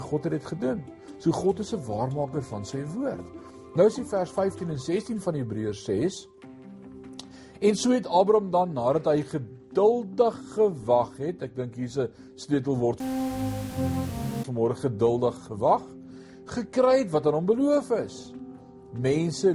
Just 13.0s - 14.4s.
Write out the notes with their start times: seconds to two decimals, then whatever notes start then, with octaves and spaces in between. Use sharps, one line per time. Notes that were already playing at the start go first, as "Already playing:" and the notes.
Already playing: C4
13.30 G#1 G#2
13.70 G1 F2 C3 C4
14.11 C#2 C3 A#3